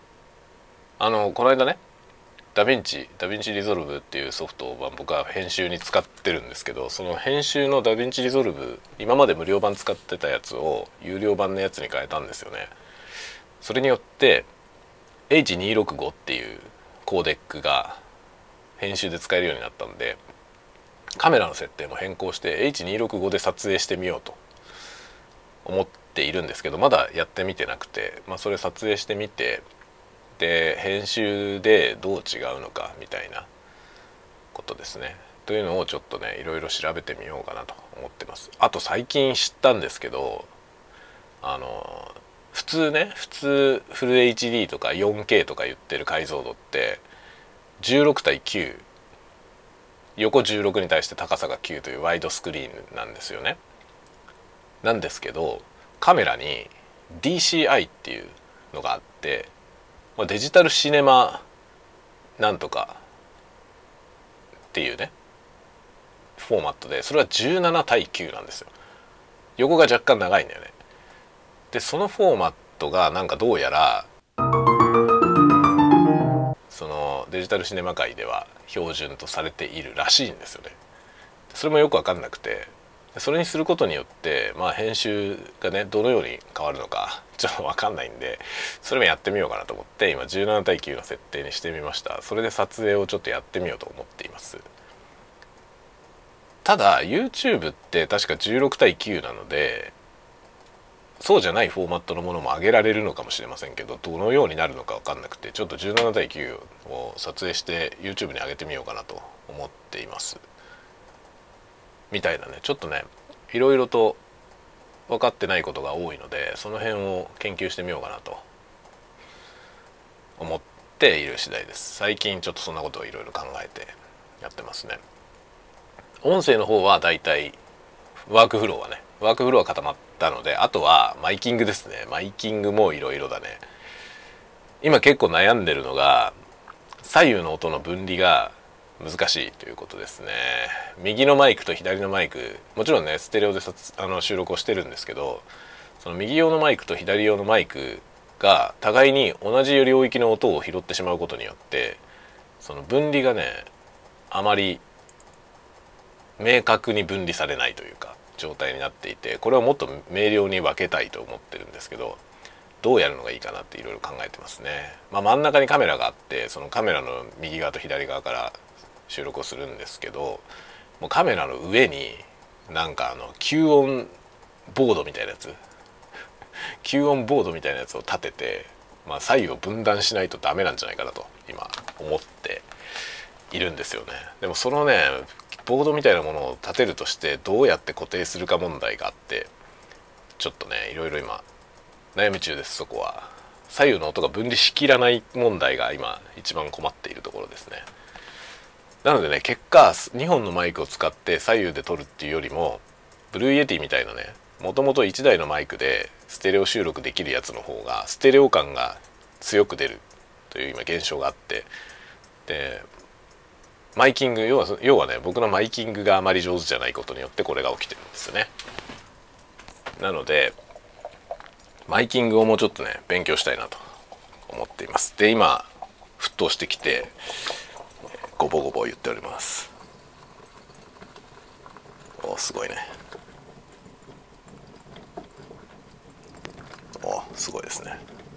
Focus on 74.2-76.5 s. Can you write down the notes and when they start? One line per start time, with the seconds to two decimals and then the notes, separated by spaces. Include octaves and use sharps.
74.38 C2 D#6
74.53 A#3 C#6
74.67 A#2 C6
74.79 A#2 C#6
74.93 A#3 D6
75.08 A#3 D#6
75.21 F3 E6
75.36 D3 D#6
75.50 G2 D#6
75.63 G2 D6
75.77 D3 A5
75.91 F3 G#5
76.05 D#3
76.20 C3
76.34 D#3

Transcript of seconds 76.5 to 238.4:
そのデジタルシネマ界では標準とされているらしいんですよね。それもよく分かんなくてそれにすることによってまあ編集がねどのように変わるのか ちょっと分かんないんで それもやってみようかなと思って今17対9の設定にしてみました。それで撮影をちょっとやってみようと思っています。ただ YouTube って確か16対9なので そうじゃないフォーマットのものも上げられるのかもしれませんけどどのようになるのか分かんなくてちょっと17対9 を撮影して YouTube に上げてみようかなと思っています。みたいなね。ちょっとねいろいろと分かってないことが多いのでその辺を研究してみようかなと思っている次第です。最近ちょっとそんなことをいろいろ考えてやってますね。音声の方はだいたいワークフローはねワークフローは固まったのであとはマイキングですね。マイキングもいろいろだね。今結構悩んでるのが左右の音の分離が難しいということですね。右のマイクと左のマイクもちろんねステレオであの収録をしてるんですけどその右用のマイクと左用のマイクが互いに同じ領域の音を拾ってしまうことによってその分離がねあまり明確に分離されないというか状態になっていてこれをもっと明瞭に分けたいと思ってるんですけどどうやるのがいいかなっていろいろ考えてますね、まあ、真ん中にカメラがあってそのカメラの右側と左側から収録をするんですけどもうカメラの上になんかあの吸音ボードみたいなやつ吸音ボードみたいなやつを立てて、まあ、左右を分断しないとダメなんじゃないかなと今思っているんですよね。でもそのねボードみたいなものを立てるとしてどうやって固定するか問題があってちょっとねいろいろ今悩み中ですそこは。左右の音が分離しきらない問題が今一番困っているところですね。なのでね結果2本のマイクを使って左右で撮るっていうよりも Blue Yeti みたいなねもともと1台のマイクでステレオ収録できるやつの方がステレオ感が 強く出るという今現象があってでマイキング要は要はね僕のマイキングがあまり上手じゃないことによってこれが起きてるんですよね。なのでマイキングをもうちょっとね勉強したいなと思っています。で今沸騰してきてゴボゴボ言っております。おすごいね。おすごいですね。